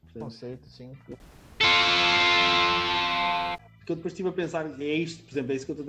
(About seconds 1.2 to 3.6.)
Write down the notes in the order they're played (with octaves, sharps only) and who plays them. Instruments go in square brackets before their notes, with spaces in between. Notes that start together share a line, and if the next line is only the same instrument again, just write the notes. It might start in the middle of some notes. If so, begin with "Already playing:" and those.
[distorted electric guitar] F4 A4